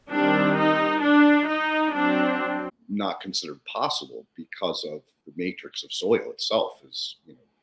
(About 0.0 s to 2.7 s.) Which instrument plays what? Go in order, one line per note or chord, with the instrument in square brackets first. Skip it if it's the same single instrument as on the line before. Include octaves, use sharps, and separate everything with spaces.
[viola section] D#3 G3 C4 D4
D#4
D4
D#4
F#3 C4 D4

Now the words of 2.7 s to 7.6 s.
not considered possible because of the matrix of soil itself is, you know,